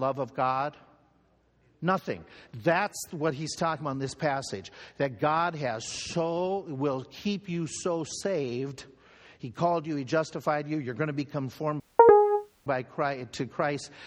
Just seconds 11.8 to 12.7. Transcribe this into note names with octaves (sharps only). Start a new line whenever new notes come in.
A#4
G#4